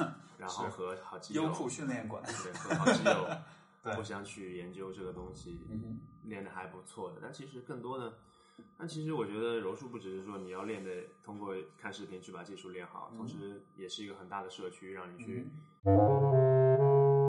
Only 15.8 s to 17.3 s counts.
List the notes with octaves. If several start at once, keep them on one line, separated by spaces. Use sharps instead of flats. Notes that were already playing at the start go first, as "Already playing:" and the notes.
G2
G#2
C#3
C#3
C3
C#3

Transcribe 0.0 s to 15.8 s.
然后和好基友优酷训练馆对和好基友对互相去研究这个东西，嗯哼练的还不错的。但其实更多的，但其实我觉得柔术不只是说你要练的，通过看视频去把技术练好，同时也是一个很大的社区，让你去嗯。